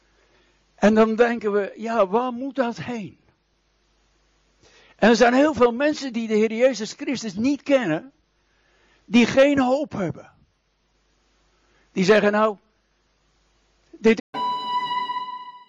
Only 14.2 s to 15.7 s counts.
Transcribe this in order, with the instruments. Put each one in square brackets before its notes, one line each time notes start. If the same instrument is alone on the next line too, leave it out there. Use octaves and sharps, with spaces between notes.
[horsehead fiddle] B5